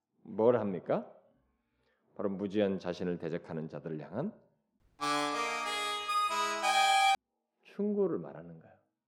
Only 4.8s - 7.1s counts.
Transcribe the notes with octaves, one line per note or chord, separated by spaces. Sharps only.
D3 G#5 D6
A#3 D#5
G#4
D#6
G#3 E4
D#5 G5 G#5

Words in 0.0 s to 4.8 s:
뭘 합니까? 바로 무지한 자신을 대적하는 자들을 향한